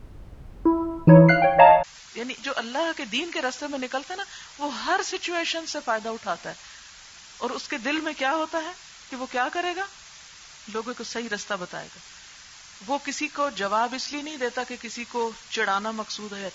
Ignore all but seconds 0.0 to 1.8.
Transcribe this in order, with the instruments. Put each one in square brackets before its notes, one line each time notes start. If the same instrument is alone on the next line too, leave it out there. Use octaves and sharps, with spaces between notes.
[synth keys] E4
E3 D#4 E4 C#5
F5 F#6 C7
C#5 G5
C#5 D#5 F5 A5 A#5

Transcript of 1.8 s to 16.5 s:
یعنی جو اللہ کے دین کے رستے میں نکلتا ہے نا، وہ ہر سچویشن سے فائدہ اٹھاتا ہے۔ اور اس کے دل میں کیا ہوتا ہے کہ وہ کیا کرے گا؟ لوگوں کو صحیح رستہ بتائے گا۔ وہ کسی کو جواب اس لیے نہیں دیتا کہ کسی کو چڑھانا مقصود ہے یا